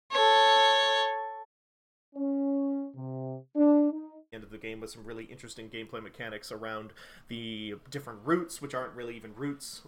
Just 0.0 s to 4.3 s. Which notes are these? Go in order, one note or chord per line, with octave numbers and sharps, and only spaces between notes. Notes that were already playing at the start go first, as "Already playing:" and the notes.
A4 C#5
C#4
C3
D4
D#4